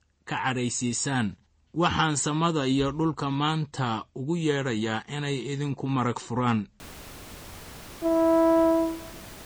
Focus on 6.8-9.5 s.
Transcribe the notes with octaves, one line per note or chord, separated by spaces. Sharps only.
E4